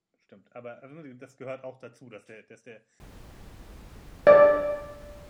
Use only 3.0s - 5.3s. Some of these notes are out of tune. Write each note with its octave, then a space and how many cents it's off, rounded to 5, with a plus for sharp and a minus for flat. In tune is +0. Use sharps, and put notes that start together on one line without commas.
D5 -5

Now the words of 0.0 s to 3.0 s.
Stimmt, aber also das gehört auch dazu, dass der, dass der,